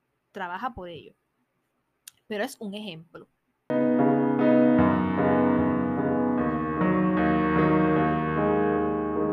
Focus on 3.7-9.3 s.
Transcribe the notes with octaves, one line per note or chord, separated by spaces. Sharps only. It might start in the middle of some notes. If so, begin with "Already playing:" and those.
Already playing: C#3 B3 D#4
C#3
B3 D#4
F#2
C#3 B3 D#4
F#2
C#3 B3 D#4
D#2
D#3 F#3
D#2
D#3 F#3
D#2
D#3 G#3
D#2
D#3 G#3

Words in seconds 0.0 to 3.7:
Trabaja por ello. Pero es un ejemplo